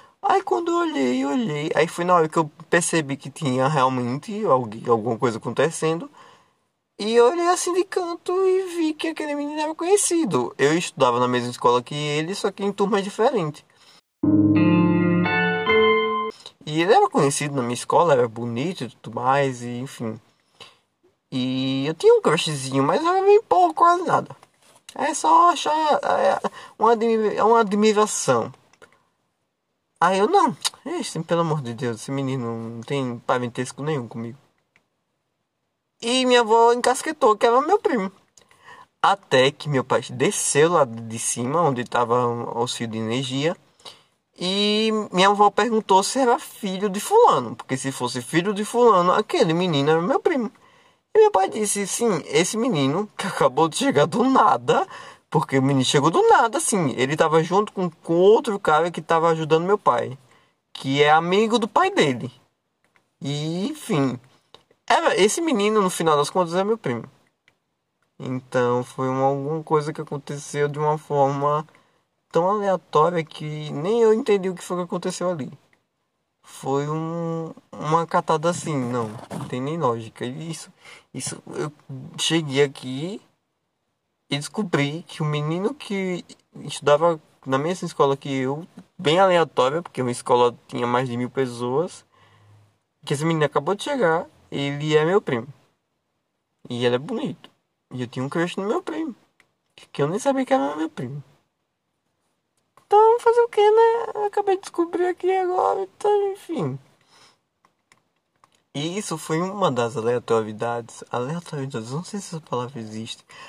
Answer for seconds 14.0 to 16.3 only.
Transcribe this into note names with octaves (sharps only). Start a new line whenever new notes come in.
G#2 D3
F3
A4 F#5 A5
A3 A4 C6 C7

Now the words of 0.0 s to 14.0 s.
Aí quando eu olhei, olhei. Aí foi na hora que eu percebi que tinha realmente alguma coisa acontecendo. E eu olhei assim de canto e vi que aquele menino era conhecido. Eu estudava na mesma escola que ele, só que em turmas diferentes.